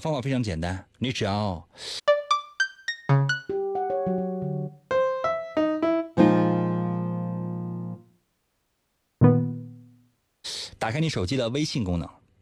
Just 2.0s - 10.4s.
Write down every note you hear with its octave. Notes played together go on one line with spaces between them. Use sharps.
D5
D6
G6
A#6
C#3
F#6
G4
F#5
C#5
F#3
F#3
D3
C5
E5
D#4
E4
A#2 F3 G#3 D#4 F4
A#2 D#3 B3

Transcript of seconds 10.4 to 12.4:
打开你手机的微信功能，